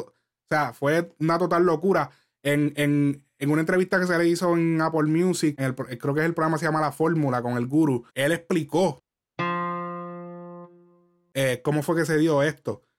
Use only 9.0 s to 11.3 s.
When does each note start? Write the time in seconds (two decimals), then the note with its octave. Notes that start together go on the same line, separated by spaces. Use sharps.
9.39 F3